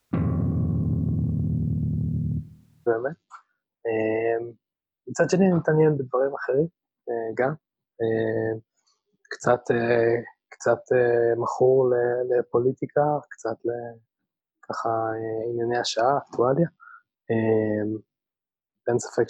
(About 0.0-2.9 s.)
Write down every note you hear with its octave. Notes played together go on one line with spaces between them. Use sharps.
D#1 F2 G#2 B2